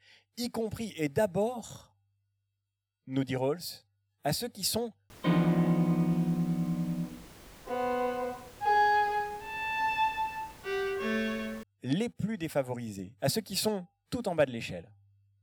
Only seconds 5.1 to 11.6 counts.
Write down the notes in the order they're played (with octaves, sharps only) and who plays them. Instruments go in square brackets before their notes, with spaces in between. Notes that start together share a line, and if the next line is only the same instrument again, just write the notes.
[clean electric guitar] E3 F3 B3 D4 D#4 C5
[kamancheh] B3 C5
[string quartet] G#4
A5
[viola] G4 F#5
A3 C#5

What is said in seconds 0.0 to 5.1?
y compris et d'abord, nous dit Rawls, à ceux qui sont